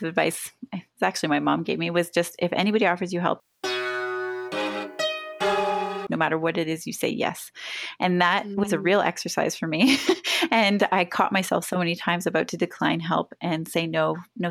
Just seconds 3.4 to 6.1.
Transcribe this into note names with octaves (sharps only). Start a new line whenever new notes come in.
B2 F#4
G2
D#5
F#3 G3 G#4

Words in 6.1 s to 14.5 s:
no matter what it is, you say yes. And that mm-hmm. was a real exercise for me. and I caught myself so many times about to decline help and say, no, no,